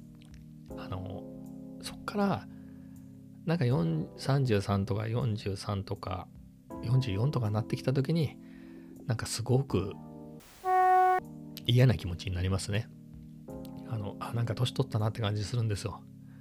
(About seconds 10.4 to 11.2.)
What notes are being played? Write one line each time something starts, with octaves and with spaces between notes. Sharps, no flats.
F#4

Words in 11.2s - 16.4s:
嫌な気持ちになりますね。あのあなんか年取ったなって感じするんですよ。